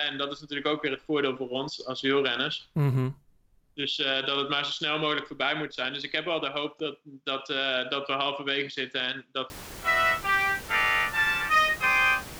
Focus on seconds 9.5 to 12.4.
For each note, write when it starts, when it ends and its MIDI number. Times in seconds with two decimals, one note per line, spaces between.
9.84 10.12 66
9.84 10.12 71
9.84 10.12 75
9.84 10.12 76
10.24 10.53 67
10.69 11.06 67
10.69 11.06 69
10.69 11.06 71
10.69 11.06 74
10.69 11.06 75
10.69 11.06 77
11.13 11.44 61
11.13 11.44 65
11.13 11.44 67
11.13 11.44 81
11.50 11.70 75
11.82 12.15 68
11.82 12.15 72
11.82 12.15 74
11.82 12.15 79
11.82 12.15 84
11.82 12.15 87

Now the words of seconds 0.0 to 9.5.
En dat is natuurlijk ook weer het voordeel voor ons als wielrenners. Mhm. Dus eh, dat het maar zo snel mogelijk voorbij moet zijn. Dus ik heb wel de hoop dat, dat, eh, dat we halverwege zitten en dat